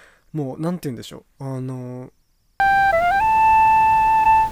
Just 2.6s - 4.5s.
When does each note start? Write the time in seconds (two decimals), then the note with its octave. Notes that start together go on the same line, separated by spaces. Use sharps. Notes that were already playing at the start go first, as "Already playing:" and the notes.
Already playing: G5
2.92 E5
3.01 F5
3.11 G5
3.20 A5
4.25 A5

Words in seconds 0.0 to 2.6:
もう何て言うんでしょう。あの